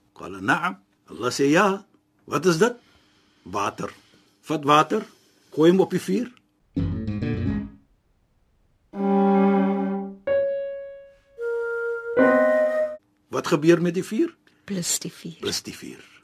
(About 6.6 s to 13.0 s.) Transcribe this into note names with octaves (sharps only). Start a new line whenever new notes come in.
G1 F#2 E3 C#4
A2
G#2
A#2 D3
F#2 A#2
G#1 F#2 G#3 C#4
G3 C#4
C#5
A#4
B3 C4 B4 D#5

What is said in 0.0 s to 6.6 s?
Qala na'am. Allah sê ja. Wat is dit? Water. Vat water, gooi hom op die vuur.